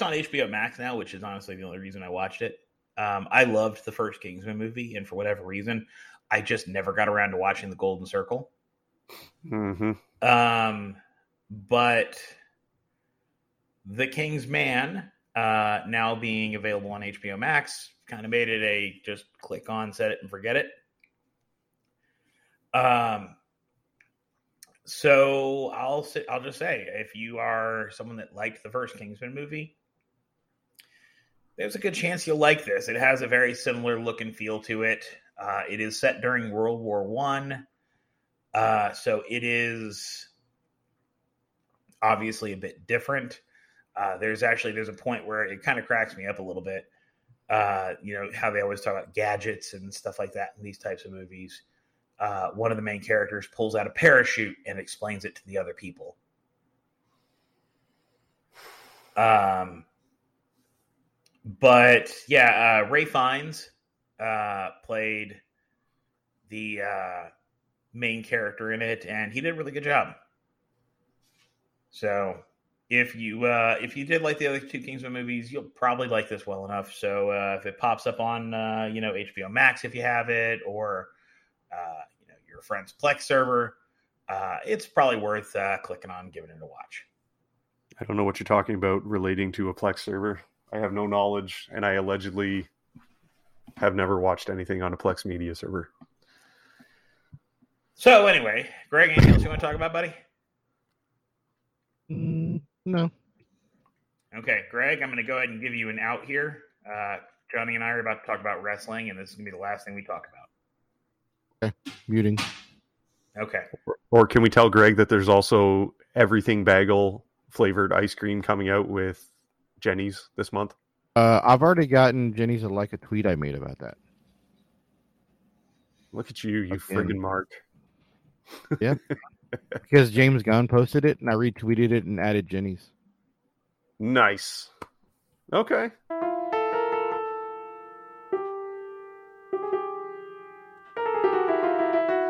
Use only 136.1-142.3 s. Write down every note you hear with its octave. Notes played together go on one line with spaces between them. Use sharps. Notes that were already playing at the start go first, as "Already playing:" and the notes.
Already playing: E4
F4
A4
A#4
A4
A4
G4
G4
G#4
G4
A#4
A4
G#4
G4
F#4
E4
F4
E4
E4
F#4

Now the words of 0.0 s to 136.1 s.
on HBO Max now, which is honestly the only reason I watched it. Um, I loved the first Kingsman movie, and for whatever reason, I just never got around to watching The Golden Circle. Mm-hmm. Um, but The King's Man, uh, now being available on HBO Max, kind of made it a just click on, set it, and forget it. Um, so I'll I'll just say, if you are someone that liked the first Kingsman movie, there's a good chance you'll like this. It has a very similar look and feel to it. Uh, it is set during World War One, uh, so it is obviously a bit different. Uh, there's actually there's a point where it kind of cracks me up a little bit. Uh, you know how they always talk about gadgets and stuff like that in these types of movies. Uh, one of the main characters pulls out a parachute and explains it to the other people. Um, but yeah, uh, Ralph Fiennes uh, played the uh, main character in it, and he did a really good job. So if you uh, if you did like the other two Kingsman movies, you'll probably like this well enough. So uh, if it pops up on uh, you know HBO Max if you have it, or uh, you know your friend's Plex server, uh, it's probably worth uh, clicking on, giving it a watch. I don't know what you're talking about relating to a Plex server. I have no knowledge, and I allegedly have never watched anything on a Plex media server. So anyway, Greg, anything else you want to talk about, buddy? Mm, no. Okay, Greg, I'm going to go ahead and give you an out here. Uh, Johnny and I are about to talk about wrestling, and this is going to be the last thing we talk about. Okay, muting. Okay. Or can we tell Greg that there's also everything bagel flavored ice cream coming out with Jeni's this month? Uh, I've already gotten Jeni's a like a tweet I made about that. Look at you, you Again. friggin' Mark. Yeah. because James Gunn posted it and I retweeted it and added Jeni's. Nice. Okay.